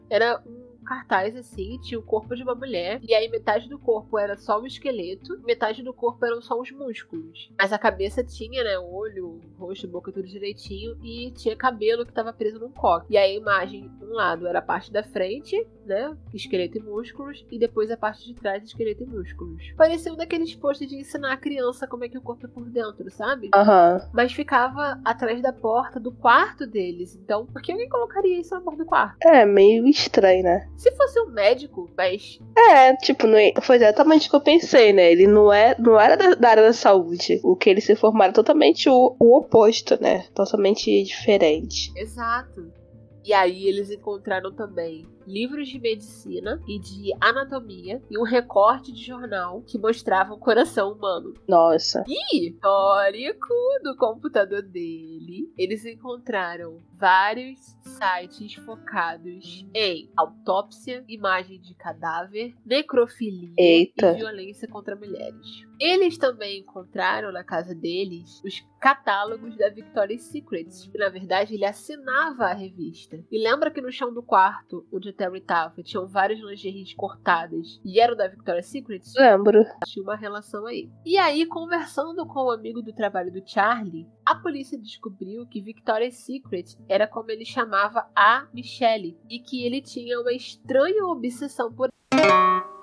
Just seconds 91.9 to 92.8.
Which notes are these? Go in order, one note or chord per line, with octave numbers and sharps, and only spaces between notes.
C4
D#4
G3
F#3